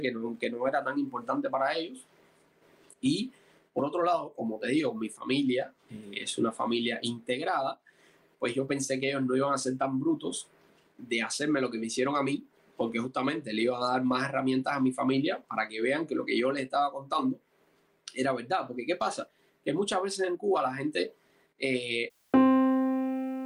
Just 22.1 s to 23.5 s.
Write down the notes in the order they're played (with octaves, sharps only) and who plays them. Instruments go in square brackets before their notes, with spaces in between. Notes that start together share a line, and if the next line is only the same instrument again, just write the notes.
[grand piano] C4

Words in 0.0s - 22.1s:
que no, que no era tan importante para ellos. Y, por otro lado, como te digo, mi familia eh, es una familia integrada, pues yo pensé que ellos no iban a ser tan brutos de hacerme lo que me hicieron a mí porque justamente le iba a dar más herramientas a mi familia para que vean que lo que yo les estaba contando era verdad. Porque ¿qué pasa? Que muchas veces en Cuba la gente eh,